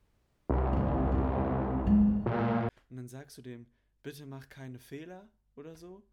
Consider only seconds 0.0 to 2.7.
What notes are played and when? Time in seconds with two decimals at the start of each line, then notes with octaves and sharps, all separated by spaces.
0.50 C2
0.73 F#1 D#2
1.12 E2 A3
1.87 E3 G#3
2.26 A#2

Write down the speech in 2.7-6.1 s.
Und dann sagst du dem, bitte mach keine Fehler oder so.